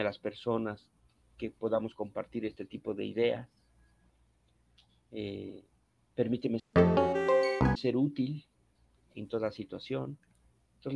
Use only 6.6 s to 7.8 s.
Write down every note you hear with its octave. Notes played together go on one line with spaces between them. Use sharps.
F2 A3 D#4 G4 A4
C#4 F#4
G4
C5
C#7
G1 C2 B3 G#5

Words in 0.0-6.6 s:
las personas que podamos compartir este tipo de ideas. Eh, permíteme